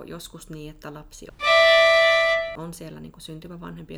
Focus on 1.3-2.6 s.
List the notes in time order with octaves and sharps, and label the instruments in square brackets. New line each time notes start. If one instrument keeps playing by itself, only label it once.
[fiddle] D5 E5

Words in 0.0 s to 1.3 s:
joskus niin, että lapsi